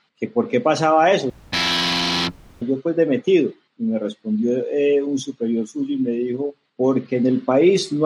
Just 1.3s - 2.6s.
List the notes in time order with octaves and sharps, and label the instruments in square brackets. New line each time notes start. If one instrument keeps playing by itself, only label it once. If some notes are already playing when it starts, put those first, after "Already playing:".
[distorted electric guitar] F2 E4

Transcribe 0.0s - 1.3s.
que por qué pasaba eso.